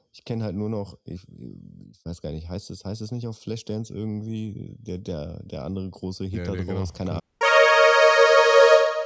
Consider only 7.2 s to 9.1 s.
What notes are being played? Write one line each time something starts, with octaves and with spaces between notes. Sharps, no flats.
A#4 C#5 D#5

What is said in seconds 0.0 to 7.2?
ich kenne halt nur noch, ich, ich weiß gar nicht, heißt es, heißt es nicht auf Flashdance irgendwie, der, der, der andere große Hit ja, da draus, genau, keine genau.